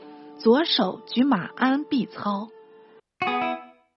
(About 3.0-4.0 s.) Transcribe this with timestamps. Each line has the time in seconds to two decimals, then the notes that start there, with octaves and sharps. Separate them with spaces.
3.22 F#4
3.27 B3 G#4
3.42 E4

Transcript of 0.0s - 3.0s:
左手举马鞍避操，